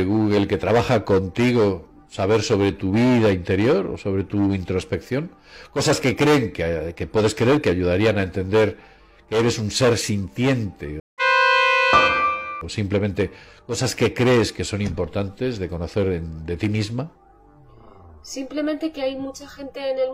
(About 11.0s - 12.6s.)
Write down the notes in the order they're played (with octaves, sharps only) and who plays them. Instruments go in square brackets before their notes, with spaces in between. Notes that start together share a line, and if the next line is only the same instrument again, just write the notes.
[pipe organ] B4 C5
[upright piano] D6